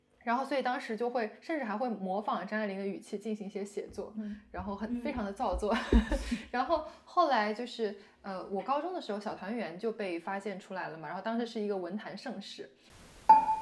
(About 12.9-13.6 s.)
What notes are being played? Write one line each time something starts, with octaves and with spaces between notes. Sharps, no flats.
A5